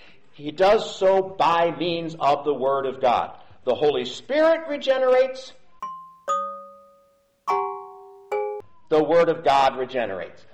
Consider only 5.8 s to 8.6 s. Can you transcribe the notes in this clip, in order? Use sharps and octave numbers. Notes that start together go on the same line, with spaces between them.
C6
C#5 D#6
G4 F#5 G#5 A#5 C6 C#6
G#4 C5 G#5